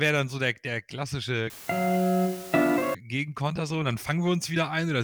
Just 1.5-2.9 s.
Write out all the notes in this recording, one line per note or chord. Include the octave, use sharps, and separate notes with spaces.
F#3 F5
B3 D4 F4 E5
C5 C#5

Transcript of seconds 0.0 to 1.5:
wäre dann so der, der klassische